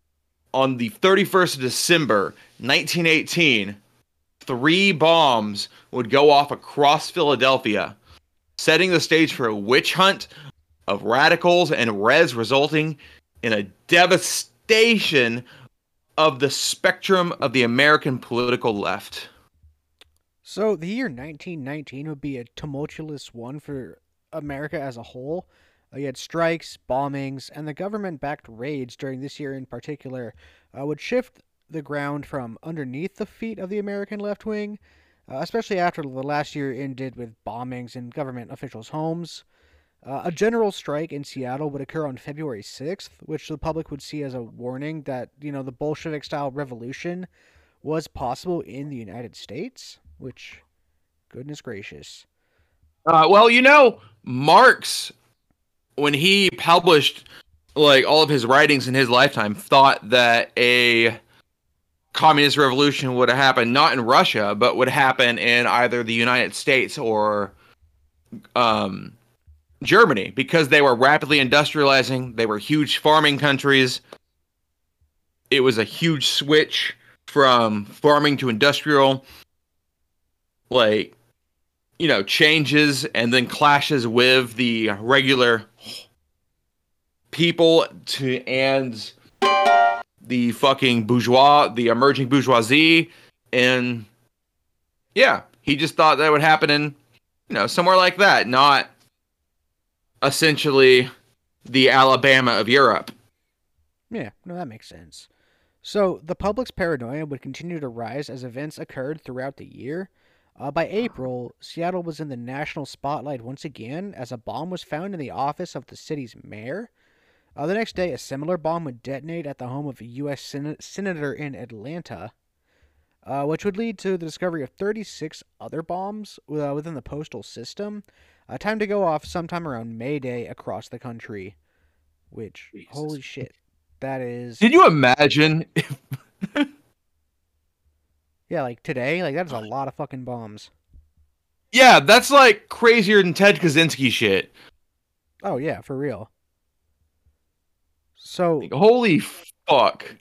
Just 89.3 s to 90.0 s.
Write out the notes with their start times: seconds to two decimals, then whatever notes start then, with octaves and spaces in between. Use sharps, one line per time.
89.42 G4 D5 G5 C6
89.66 F5 A#5